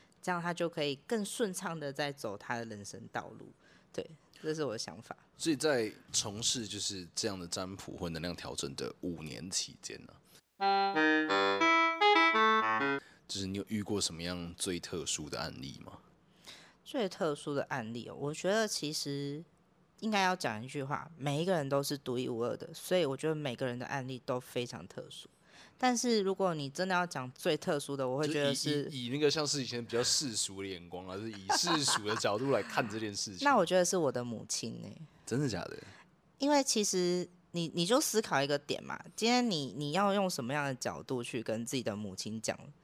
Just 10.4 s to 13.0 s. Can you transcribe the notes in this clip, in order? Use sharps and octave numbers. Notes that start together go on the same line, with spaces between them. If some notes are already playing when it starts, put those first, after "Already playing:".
G3
D#3
G2
E4
G#4
E4
A3
A2
C#3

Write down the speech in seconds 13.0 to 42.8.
就是你有遇过什么样最特殊的案例吗？最特殊的案例，我觉得其实应该要讲一句话：每一个人都是独一无二的，所以我觉得每个人的案例都非常特殊。但是如果你真的要讲最特殊的，我会觉得是以，那个像是以前比较世俗的眼光，而是以世俗的角度来看这件事情。那我觉得是我的母亲呢？真的假的？因为其实你你就思考一个点嘛，今天你你要用什么样的角度去跟自己的母亲讲